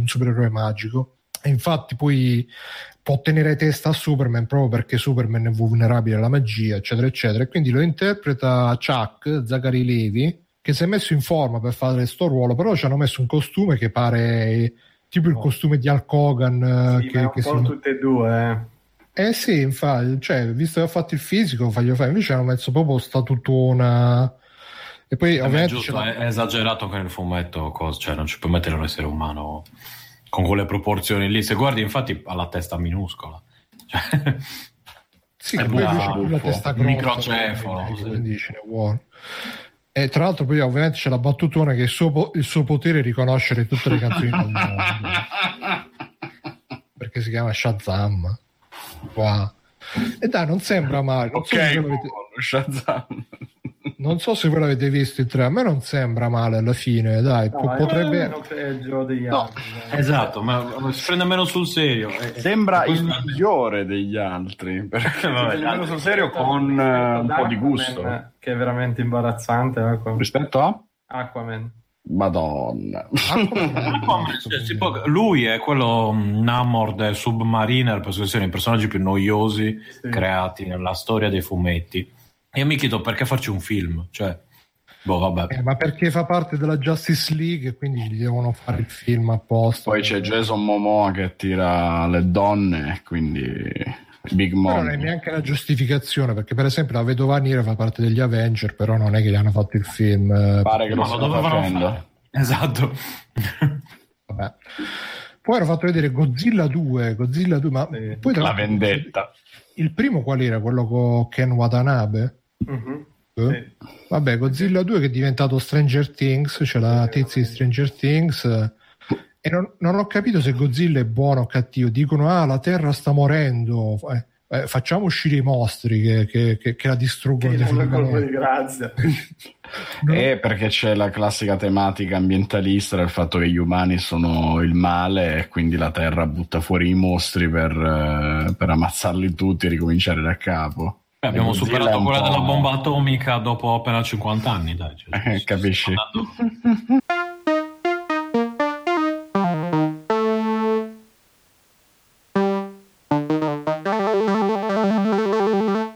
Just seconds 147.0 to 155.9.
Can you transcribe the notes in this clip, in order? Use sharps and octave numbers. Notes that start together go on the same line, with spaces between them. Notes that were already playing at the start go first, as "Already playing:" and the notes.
F4
D#4
F4
D#4
A#3
D4
F4
D#4
G3
F3
D#3
F3
D#3
A3
G3
D3
D#3
D#3
D3
D#3
G3
A3
G3
A3
G3
A3
G3
A3
G3
A3
G3
A3
G3
A3
G3
A3
G3
A3
G3
A3
G3
A3
G3
A3
G3
A3
G3
A3